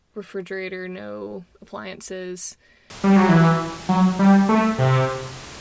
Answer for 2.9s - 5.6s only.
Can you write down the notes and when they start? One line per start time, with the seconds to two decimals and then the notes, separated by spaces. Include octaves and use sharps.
3.04 G3
3.16 F#3
3.29 E3
3.89 F#3
4.19 G3
4.49 A3
4.79 C3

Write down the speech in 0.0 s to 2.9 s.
refrigerator, no appliances.